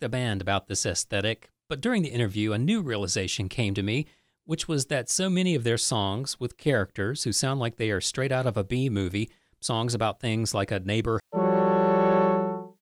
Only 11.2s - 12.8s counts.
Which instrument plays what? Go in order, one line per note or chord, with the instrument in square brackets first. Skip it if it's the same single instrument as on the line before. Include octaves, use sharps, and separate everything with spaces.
[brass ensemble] F3 G3 F#4 A4 C#5